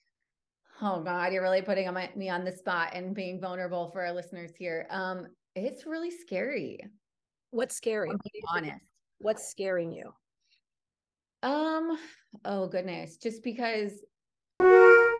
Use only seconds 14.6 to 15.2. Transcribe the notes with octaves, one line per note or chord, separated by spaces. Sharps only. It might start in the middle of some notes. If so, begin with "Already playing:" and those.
Already playing: F#4
A#4